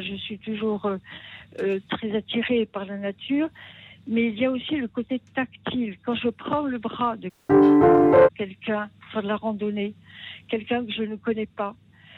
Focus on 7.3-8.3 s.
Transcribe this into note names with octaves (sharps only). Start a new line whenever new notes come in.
D3 G4
D3 F4 A4
D4 A4 C5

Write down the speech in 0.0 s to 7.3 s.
je suis toujours euh, euh, très attirée par la nature. Mais il y a aussi le côté tactile. Quand je prends le bras de